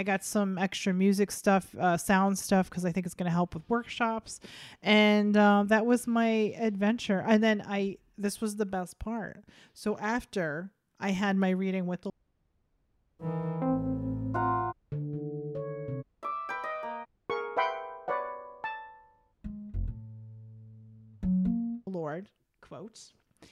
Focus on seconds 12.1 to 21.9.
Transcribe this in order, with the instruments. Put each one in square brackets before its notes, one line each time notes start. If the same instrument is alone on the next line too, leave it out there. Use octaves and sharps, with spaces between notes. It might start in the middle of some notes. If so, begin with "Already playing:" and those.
[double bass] D#3 E3
[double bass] A1 A2 [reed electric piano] C4
[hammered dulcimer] F4 F#5 A#5
[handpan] D3
D#3
C#5
C3
[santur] E5 D6
B4 G5
D#5
A#3
[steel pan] G#4 A#4 C#6
B4 E5 F#5 G5 B5 C6
B4 C#5 D5 F#5
A5
[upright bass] G#3
F1
A2
F#3
A#3